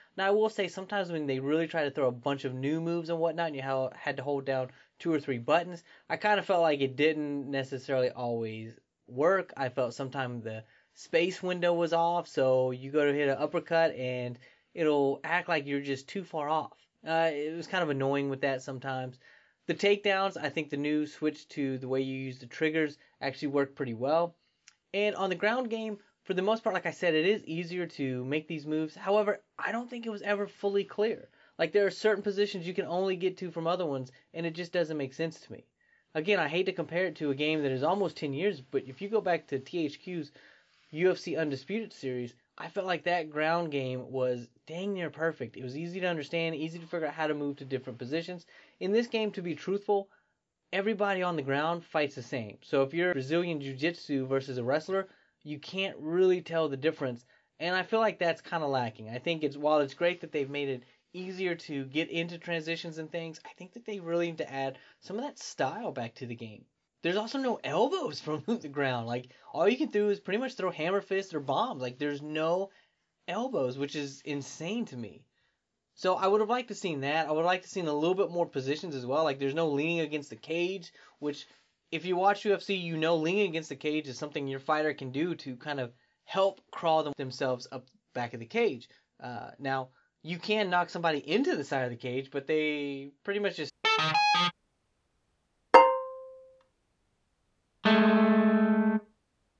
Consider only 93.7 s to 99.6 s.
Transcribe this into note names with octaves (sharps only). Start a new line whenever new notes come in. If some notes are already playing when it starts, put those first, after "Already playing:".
A4
D#3
G#5
F3
C5 A#5
G#3 A3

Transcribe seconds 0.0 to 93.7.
Now I will say sometimes when they really try to throw a bunch of new moves and whatnot, and you had to hold down two or three buttons, I kind of felt like it didn't necessarily always work. I felt sometimes the space window was off, so you go to hit an uppercut and it'll act like you're just too far off. Uh, it was kind of annoying with that sometimes. The takedowns, I think the new switch to the way you use the triggers actually worked pretty well. And on the ground game, for the most part, like I said, it is easier to make these moves. However, I don't think it was ever fully clear. Like there are certain positions you can only get to from other ones, and it just doesn't make sense to me. Again, I hate to compare it to a game that is almost 10 years, but if you go back to THQ's UFC Undisputed series, I felt like that ground game was dang near perfect. It was easy to understand, easy to figure out how to move to different positions. In this game, to be truthful, everybody on the ground fights the same. So if you're Brazilian Jiu-Jitsu versus a wrestler, you can't really tell the difference. And I feel like that's kind of lacking. I think it's, while it's great that they've made it easier to get into transitions and things, I think that they really need to add some of that style back to the game. There's also no elbows from the ground. Like all you can do is pretty much throw hammer fists or bombs. Like there's no elbows, which is insane to me. So I would have liked to seen that. I would have liked to seen a little bit more positions as well. Like there's no leaning against the cage, which if you watch UFC, you know leaning against the cage is something your fighter can do to kind of help crawl them themselves up back of the cage. Uh, now you can knock somebody into the side of the cage, but they pretty much just